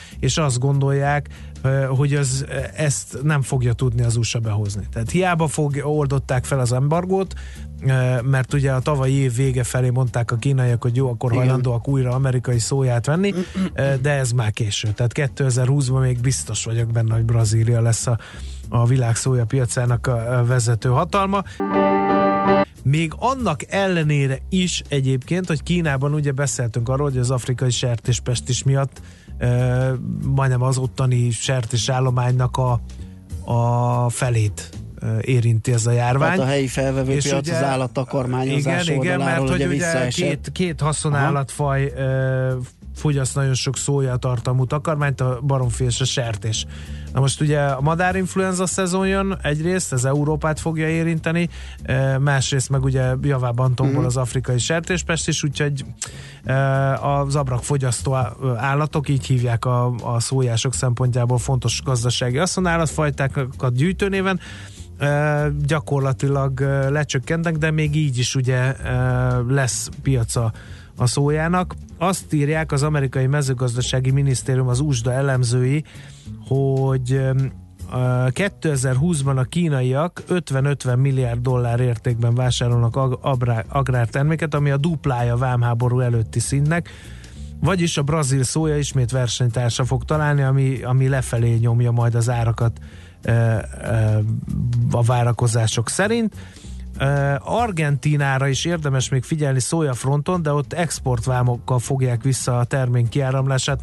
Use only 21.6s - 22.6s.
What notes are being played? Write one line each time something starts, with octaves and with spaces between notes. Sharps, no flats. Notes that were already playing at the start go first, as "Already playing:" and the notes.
Already playing: G3 D4 G4
G3 D4 G4
G3 D4 G4
G3 D4 G4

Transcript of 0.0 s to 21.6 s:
és azt gondolják, hogy az, ezt nem fogja tudni az USA behozni. Tehát hiába fog, oldották fel az embargót, mert ugye a tavalyi év vége felé mondták a kínaiak, hogy jó, akkor Igen. hajlandóak újra amerikai szóját venni, de ez már késő. Tehát 2020-ban még biztos vagyok benne, hogy Brazília lesz a, a világ szója piacának a vezető hatalma.